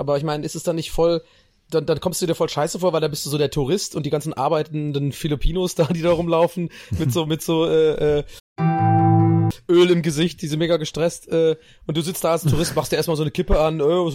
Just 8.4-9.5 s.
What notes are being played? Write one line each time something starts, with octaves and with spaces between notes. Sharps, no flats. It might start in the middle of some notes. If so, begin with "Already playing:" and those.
E3 G4
A2
A2
E3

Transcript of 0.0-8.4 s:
Aber ich meine, ist es dann nicht voll? Dann, dann kommst du dir voll scheiße vor, weil da bist du so der Tourist und die ganzen arbeitenden Filipinos da, die da rumlaufen, mit so, mit so äh, äh,